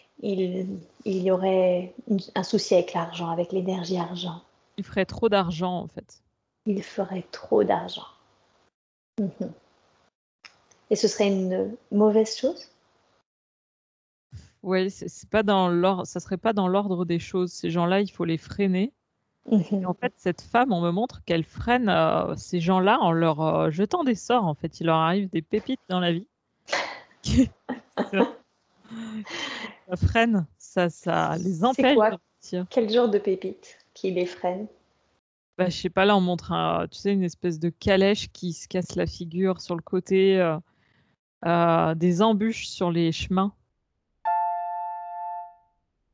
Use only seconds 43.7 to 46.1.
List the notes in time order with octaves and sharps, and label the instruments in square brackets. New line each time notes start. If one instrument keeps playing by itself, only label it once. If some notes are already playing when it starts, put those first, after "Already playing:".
[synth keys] F5 A5